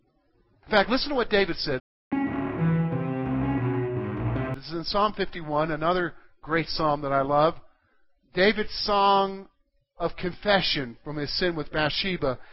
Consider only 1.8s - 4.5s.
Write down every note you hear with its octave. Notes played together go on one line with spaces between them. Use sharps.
C#4
D1
E3
C3
C2
C#4
B2
G#2
A#1
C3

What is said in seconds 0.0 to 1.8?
In fact, listen to what David said.